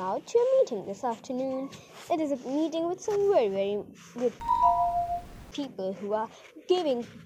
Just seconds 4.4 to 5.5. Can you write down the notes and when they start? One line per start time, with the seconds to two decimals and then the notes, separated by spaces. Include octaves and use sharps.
4.41 A#5
4.48 B5
4.55 A#5
4.62 F5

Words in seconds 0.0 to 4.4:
out to a meeting this afternoon. It is a meeting with some very, very good